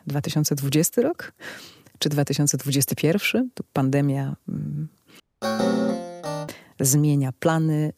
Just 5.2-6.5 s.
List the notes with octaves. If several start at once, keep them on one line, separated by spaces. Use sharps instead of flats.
A2 F#4 C#5 G5
A2 C3 E3 F#3 B3
F3
D#3 D4